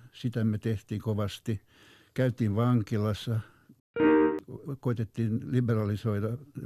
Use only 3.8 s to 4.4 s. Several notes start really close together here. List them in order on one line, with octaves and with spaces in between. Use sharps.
A#4 D#4 G4